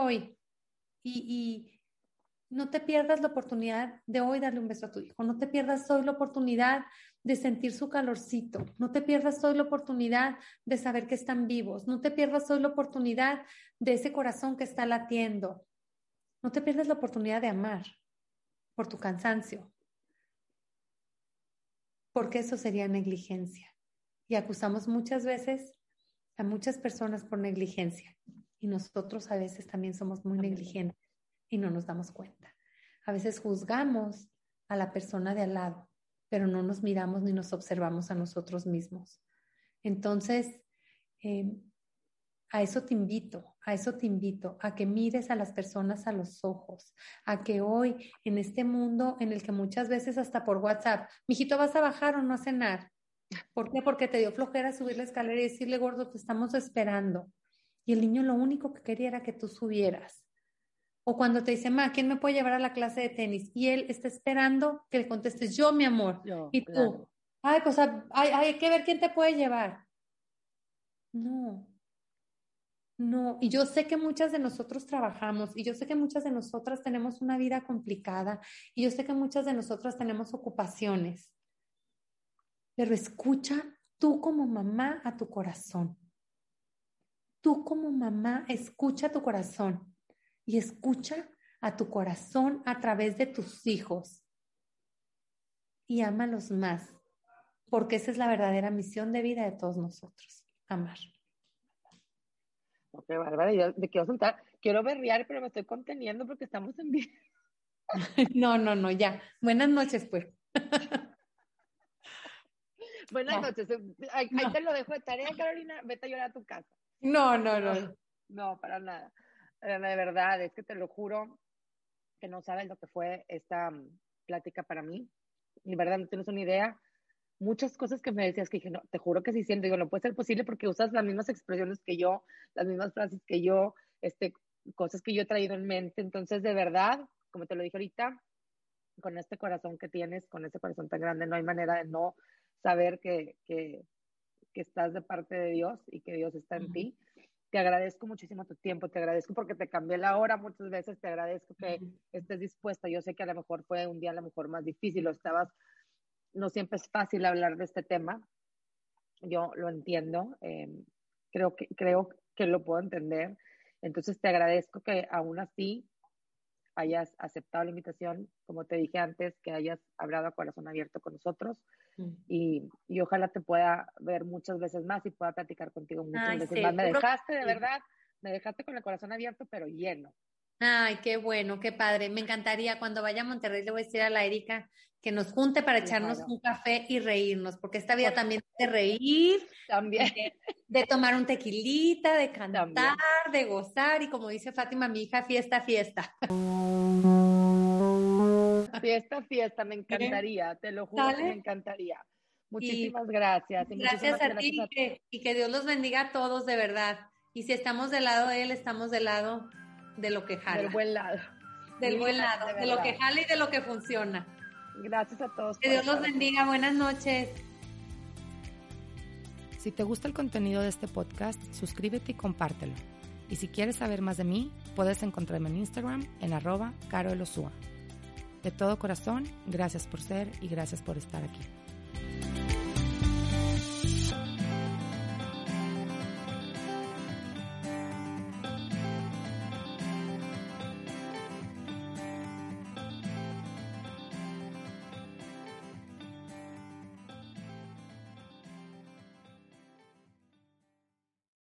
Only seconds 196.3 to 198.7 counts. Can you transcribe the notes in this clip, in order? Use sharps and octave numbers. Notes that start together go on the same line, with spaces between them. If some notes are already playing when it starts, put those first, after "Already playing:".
Already playing: F#3
F#3
G3
G#3